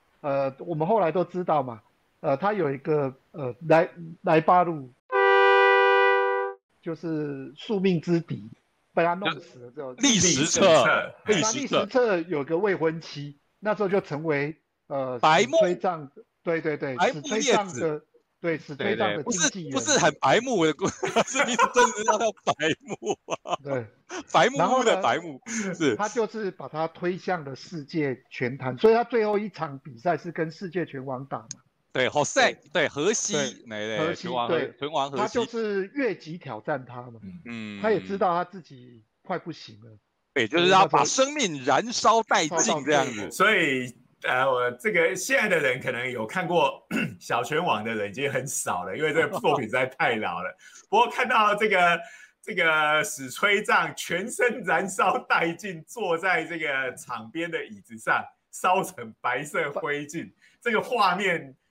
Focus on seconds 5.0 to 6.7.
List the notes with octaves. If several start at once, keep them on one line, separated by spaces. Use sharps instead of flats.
G4 B4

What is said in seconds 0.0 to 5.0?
呃，我们后来都知道嘛，呃，他有一个呃来来八路。